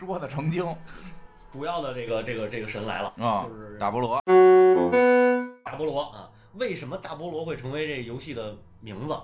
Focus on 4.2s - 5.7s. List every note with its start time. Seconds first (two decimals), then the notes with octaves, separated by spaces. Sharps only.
4.28 F#3
4.75 F2
4.92 B3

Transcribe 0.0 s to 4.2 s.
桌子成精主要的这个这个这个神来了啊就是大菠萝。